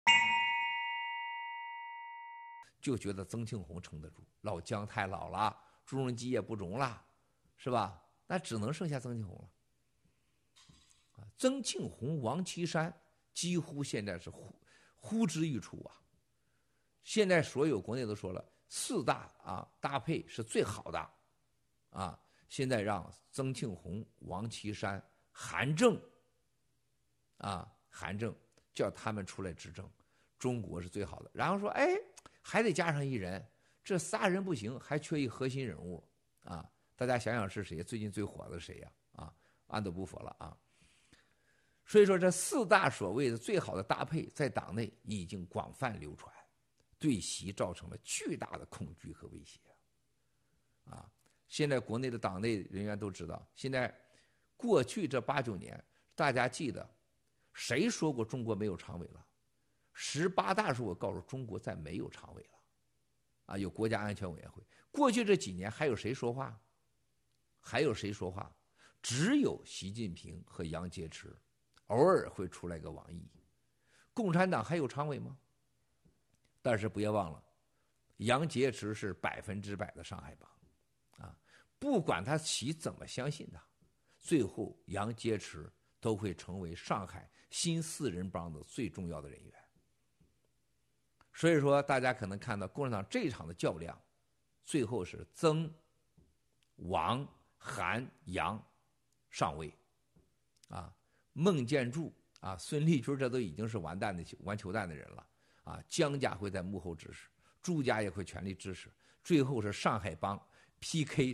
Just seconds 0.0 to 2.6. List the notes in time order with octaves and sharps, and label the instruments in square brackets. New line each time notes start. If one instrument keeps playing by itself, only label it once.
[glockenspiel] A#5 B6 C#7 D#7 F7